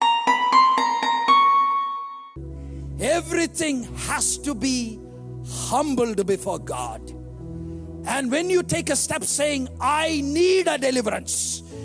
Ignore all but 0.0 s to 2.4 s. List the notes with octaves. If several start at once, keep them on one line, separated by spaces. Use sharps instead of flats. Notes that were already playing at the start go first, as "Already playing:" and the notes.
A#5
B5
C6
A#5
A#5
C#6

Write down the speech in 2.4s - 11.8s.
Everything has to be humbled before God. And when you take a step saying, I need a deliverance,